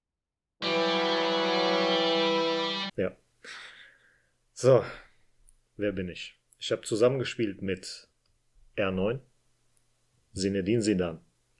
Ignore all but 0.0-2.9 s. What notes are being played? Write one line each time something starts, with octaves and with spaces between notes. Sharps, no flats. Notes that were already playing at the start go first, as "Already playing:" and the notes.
E3 F#3 G3 C#5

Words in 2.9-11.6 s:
Ja. So, wer bin ich? Ich habe zusammengespielt mit R9, Zinedine Zidane,